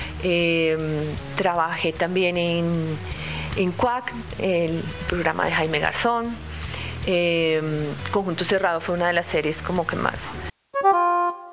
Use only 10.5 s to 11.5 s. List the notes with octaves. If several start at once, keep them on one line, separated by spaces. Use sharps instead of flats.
C#5
G4
F4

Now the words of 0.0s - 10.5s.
em, trabajé también en, en CUAC, el programa de Jaime Garzón. Em, Conjunto Cerrado fue una de las series como que más